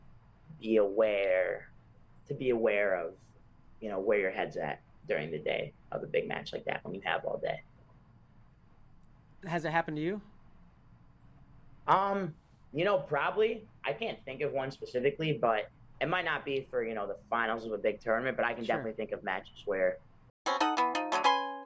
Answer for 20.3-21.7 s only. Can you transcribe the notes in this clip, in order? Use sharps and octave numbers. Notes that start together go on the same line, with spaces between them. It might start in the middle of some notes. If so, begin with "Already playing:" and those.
B2 C4 C#4
D#4 A4 D#5 F#5
E3 B3
F3 D#4
D3 F#3 G3 A3
C#4 B4 G#5 C6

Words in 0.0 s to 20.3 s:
be aware, to be aware of, you know, where your head's at during the day of a big match like that when you have all day. Has it happened to you? Um, you know, probably. I can't think of one specifically, but it might not be for you know the finals of a big tournament. But I can sure. definitely think of matches where